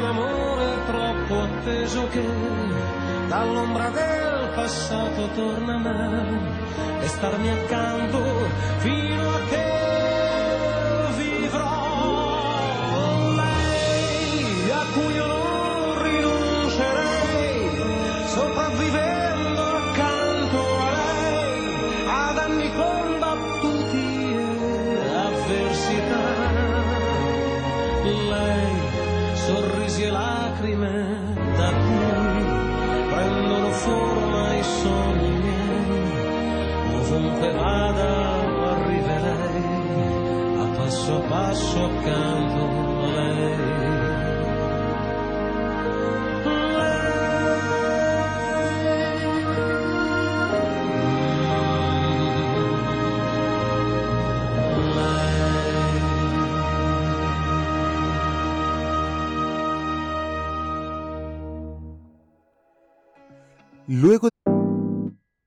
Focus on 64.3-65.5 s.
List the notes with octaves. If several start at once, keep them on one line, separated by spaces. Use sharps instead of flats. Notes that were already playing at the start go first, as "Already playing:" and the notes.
G#2 E3 G3 A#3 B3 D4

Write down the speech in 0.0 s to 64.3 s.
l'amore troppo atteso che dall'ombra del passato torna a me. E starmi accanto fino a che Ovunque vada arriverei a passo a passo accanto a lei. Luego